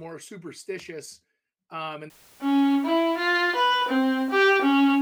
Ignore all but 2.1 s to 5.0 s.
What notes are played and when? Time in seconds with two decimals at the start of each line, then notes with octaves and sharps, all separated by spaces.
2.42 C#4
2.85 E4
3.18 F4
3.56 B4
3.88 C4
4.30 G4
4.62 C#4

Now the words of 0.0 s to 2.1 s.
more superstitious, um, in